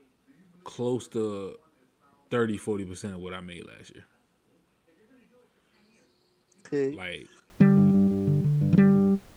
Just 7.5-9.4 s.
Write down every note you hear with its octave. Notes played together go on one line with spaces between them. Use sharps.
D3 G3
G2
G2
G2
D3
D3
G2
E3
D3 G3
G2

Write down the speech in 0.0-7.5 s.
close to 30 40% of what I made last year. Okay. Like